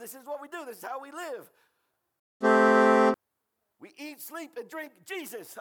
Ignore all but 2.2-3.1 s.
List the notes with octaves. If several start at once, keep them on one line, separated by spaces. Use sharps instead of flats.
A3 C4 G4